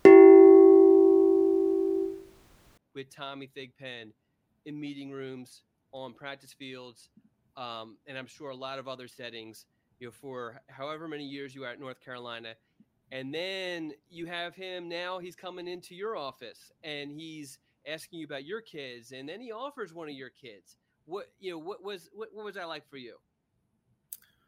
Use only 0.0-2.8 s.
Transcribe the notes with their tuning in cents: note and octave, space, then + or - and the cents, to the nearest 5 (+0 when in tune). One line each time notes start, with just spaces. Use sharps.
E4 +25 G4 -25